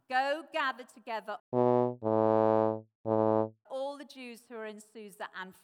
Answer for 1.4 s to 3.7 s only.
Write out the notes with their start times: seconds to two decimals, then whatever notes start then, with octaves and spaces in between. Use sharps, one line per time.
1.53 B2
2.04 A2
3.06 A2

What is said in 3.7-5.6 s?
all the Jews who are in Susa and